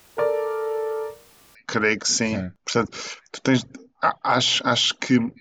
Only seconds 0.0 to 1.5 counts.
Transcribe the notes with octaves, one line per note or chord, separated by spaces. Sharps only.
A4 A#4 D5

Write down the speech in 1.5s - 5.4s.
Creio que sim. Sim. Portanto, tu tens. Acho, acho que